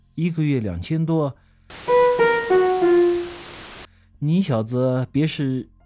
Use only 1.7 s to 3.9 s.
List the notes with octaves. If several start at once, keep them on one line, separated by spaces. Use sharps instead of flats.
B4
A#4
F#4
F4